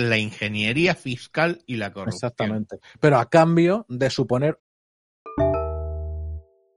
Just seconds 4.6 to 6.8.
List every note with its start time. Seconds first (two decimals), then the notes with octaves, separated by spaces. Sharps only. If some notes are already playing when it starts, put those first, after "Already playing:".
5.26 A4
5.38 E2 C3 D4 G4 E5 G#5
5.54 D#2 A#4 A5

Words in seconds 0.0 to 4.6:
la ingeniería fiscal y la corrupción. Exactamente. Pero a cambio de suponer